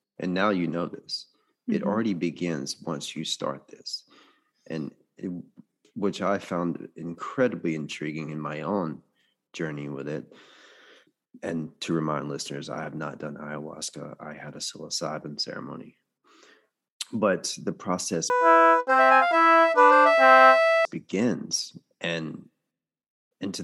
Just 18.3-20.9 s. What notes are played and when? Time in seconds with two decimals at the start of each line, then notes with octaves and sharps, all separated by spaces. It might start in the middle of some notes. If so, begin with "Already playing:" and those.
Already playing: B4
18.43 E4
18.88 C4 C5
18.99 E5
19.10 G#5
19.21 F5
19.32 E4 E5
19.77 D4 B4
19.91 C5
20.06 E5
20.20 C4